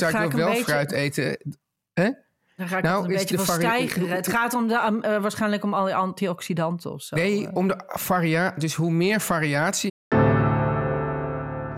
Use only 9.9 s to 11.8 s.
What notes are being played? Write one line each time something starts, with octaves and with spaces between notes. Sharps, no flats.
A1 D2 A2 C3 A4 A6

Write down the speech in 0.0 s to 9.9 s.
ik- nou, ik ik wil wel fruit eten, hè? Dan ga ik Nou, het een is beetje van stijgen. Het gaat om de, eh, waarschijnlijk om al die antioxidanten of zo. Nee, om de varia dus hoe meer variatie